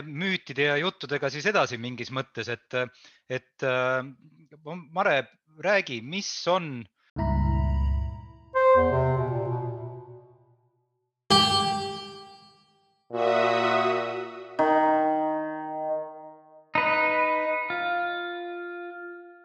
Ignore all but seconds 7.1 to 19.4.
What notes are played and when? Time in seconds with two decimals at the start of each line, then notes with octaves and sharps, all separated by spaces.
7.16 C#2 G2 A#2 E4 A#5 B5
8.55 C5
8.76 E2
8.92 C3
9.18 B2
9.30 A#2
9.48 B2
11.31 G4
13.12 A#2 F#4 E5 D#6
14.59 D#3
16.75 D#4 B4
17.70 F4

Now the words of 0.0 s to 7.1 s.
müütide ja juttudega siis edasi mingis mõttes, et, et äh, Mare, räägi, mis on